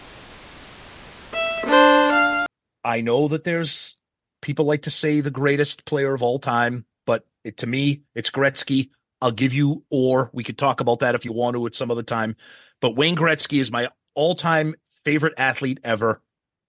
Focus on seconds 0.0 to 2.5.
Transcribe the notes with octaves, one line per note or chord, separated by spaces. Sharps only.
E5
D4 C5
F5